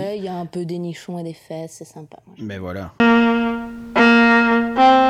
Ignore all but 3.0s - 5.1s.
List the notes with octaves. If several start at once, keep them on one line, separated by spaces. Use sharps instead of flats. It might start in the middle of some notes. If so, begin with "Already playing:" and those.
Already playing: A#3
A#3
C4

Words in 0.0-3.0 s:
Mais il y a un peu des nichons et des fesses, c'est sympa. moi, Mais voilà.